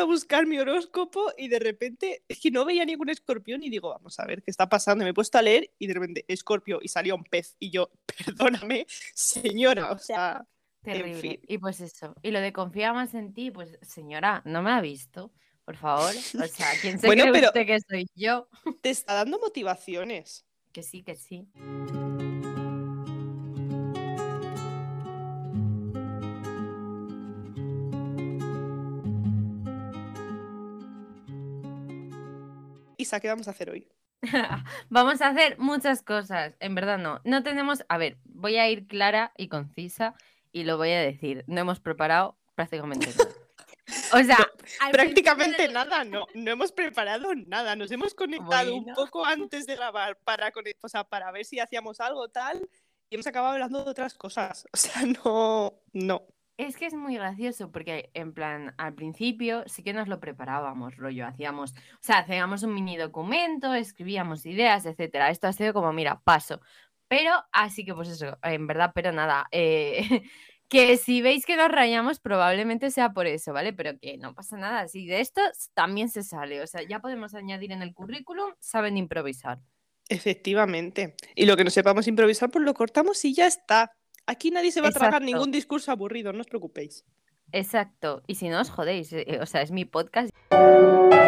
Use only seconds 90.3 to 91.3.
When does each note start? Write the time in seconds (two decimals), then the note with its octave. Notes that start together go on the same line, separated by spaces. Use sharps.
90.51 F#3 D5 F#5
90.82 F#3
91.11 E5 G#5